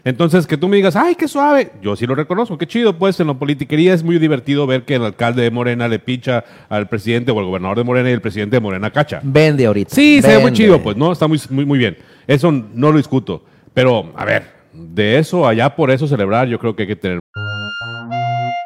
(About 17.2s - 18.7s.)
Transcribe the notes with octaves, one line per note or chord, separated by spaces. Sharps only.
G#2 F6
A#2
B2 F5